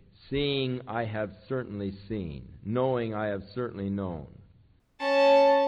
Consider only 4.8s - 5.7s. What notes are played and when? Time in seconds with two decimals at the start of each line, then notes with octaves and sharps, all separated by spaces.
4.99 C#4 A5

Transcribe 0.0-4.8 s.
seeing I have certainly seen, knowing I have certainly known,